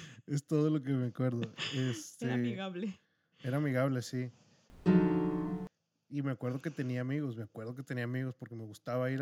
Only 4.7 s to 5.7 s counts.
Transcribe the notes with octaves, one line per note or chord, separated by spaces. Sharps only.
D3 F3 F#3 D#4 A4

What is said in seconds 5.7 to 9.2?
Y me acuerdo que tenía amigos, me acuerdo que tenía amigos porque me gustaba ir